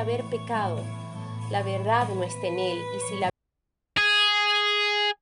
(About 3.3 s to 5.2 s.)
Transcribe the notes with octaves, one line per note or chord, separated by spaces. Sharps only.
G#4